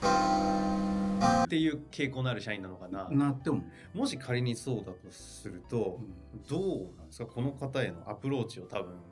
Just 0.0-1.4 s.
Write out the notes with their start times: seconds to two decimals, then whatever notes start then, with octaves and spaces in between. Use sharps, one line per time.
0.02 G2 D#3 G3 C4 F4
1.21 A#2 F3 C4 G4